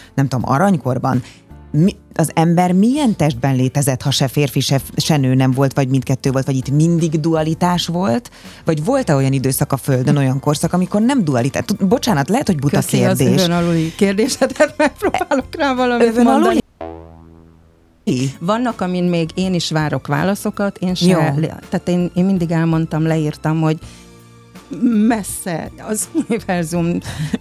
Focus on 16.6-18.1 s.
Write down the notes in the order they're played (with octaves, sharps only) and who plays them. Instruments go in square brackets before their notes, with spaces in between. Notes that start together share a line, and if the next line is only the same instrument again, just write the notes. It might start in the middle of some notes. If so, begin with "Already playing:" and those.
[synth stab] E2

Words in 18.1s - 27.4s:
Aluli? Vannak, amin még én is várok válaszokat, én se, Jó. tehát én, én mindig elmondtam, leírtam, hogy messze az univerzum